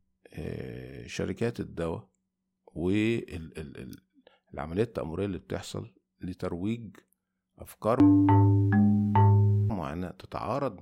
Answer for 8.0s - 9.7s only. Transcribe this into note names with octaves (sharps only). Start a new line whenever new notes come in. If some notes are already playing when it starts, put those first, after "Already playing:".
Already playing: G#2 D4
G#2
G#3
G#2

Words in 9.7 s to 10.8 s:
معينة تتعارض